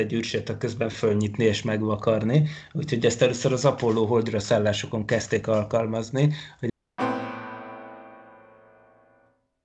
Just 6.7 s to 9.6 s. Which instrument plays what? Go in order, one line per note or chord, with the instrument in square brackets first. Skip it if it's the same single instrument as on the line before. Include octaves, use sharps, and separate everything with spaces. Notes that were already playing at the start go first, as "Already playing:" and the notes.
[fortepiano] A#1 A2 B3 C4 C6